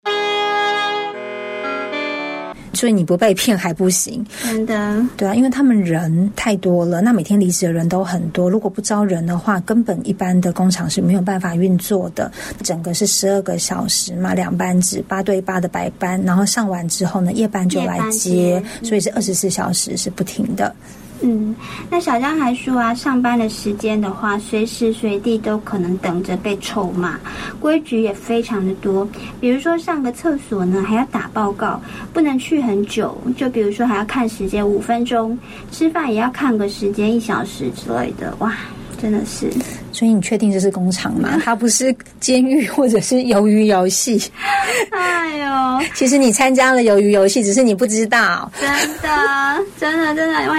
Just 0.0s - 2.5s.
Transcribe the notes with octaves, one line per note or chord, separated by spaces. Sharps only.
C#3 E3 G#3 G#4
B2 G#3
C#4
D4
D3 F#3 A3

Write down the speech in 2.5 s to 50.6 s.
所以你不被骗还不行。真的，对啊，因为他们人太多了，那每天离职的人都很多，如果不招人的话，根本一般的工厂是没有办法运作的。整个是十二个小时嘛，两班制，八对八的白班，然后上完之后呢，夜班就来接，所以是二十四小时是不停的。嗯，那小张还说啊，上班的时间的话，随时随地都可能等着被臭骂，规矩也非常的多。比如说上个厕所呢，还要打报告，不能去很久，就比如说还要看时间五分钟，吃饭也要看个时间一小时之类的，哇，真的是。所以你确定这是工厂吗？它不是监狱或者是鱿鱼游戏。哎呦，其实你参加了鱿鱼游戏，只是你不知道。真的，真的，真的，哇！